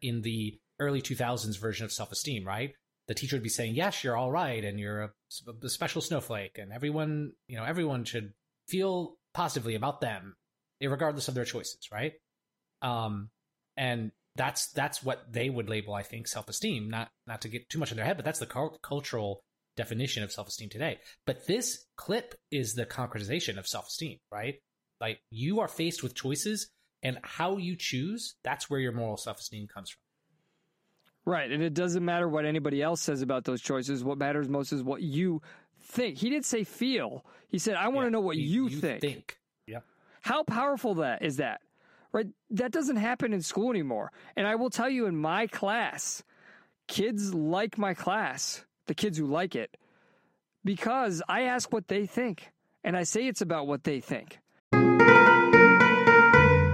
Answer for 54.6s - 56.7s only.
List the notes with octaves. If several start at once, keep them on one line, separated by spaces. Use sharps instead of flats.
B2 G3 C4 F4 G#4
A#4
B4
A#4
B4
F#3 A#3 C#4 A#4
B4
A#4
F2 D3 G3 B4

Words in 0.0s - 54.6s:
in the early 2000s version of self-esteem, right? The teacher would be saying, "Yes, you're all right and you're a, a special snowflake and everyone, you know, everyone should feel positively about them regardless of their choices, right? Um, and that's that's what they would label, I think, self esteem. Not not to get too much in their head, but that's the cul- cultural definition of self esteem today. But this clip is the concretization of self esteem, right? Like you are faced with choices, and how you choose, that's where your moral self esteem comes from. Right, and it doesn't matter what anybody else says about those choices. What matters most is what you think. He didn't say feel. He said, "I want to know what you, think." Think. Yeah. How powerful that is that? Right? That doesn't happen in school anymore. And I will tell you in my class, kids like my class, the kids who like it, because I ask what they think and I say it's about what they think.